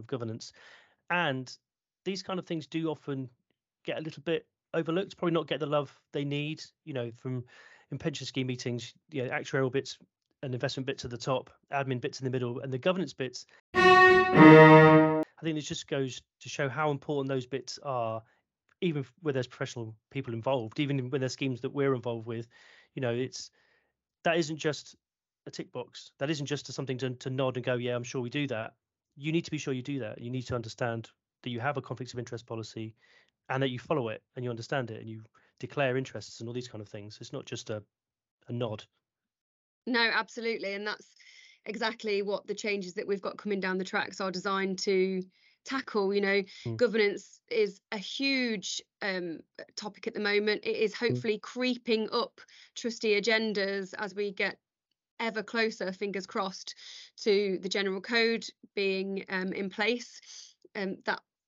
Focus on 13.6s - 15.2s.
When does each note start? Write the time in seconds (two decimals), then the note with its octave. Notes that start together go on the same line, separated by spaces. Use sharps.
13.77 F#4
14.34 D#3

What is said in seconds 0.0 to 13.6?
of governance. And these kind of things do often get a little bit overlooked, probably not get the love they need. You know, from in pension scheme meetings, you know, actuarial bits and investment bits at the top, admin bits in the middle, and the governance bits.